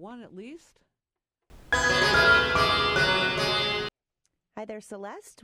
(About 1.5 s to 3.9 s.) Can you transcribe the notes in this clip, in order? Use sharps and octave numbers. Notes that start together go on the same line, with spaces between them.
B3 G#6
F#3
G#3
A3 F6
G#3 D6
F#3 F#6
G#3